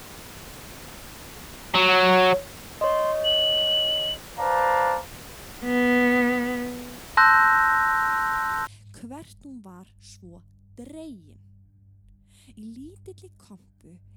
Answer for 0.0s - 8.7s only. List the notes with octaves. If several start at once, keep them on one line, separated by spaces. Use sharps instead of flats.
F#3
C#5 D#5 C6
F#7
B4 C5 D5 F5 A5 A#5
B3
A5 C6 E6 F#6 G6 A#6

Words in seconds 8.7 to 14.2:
hvert hún var svo dregin. Í lítilli kompu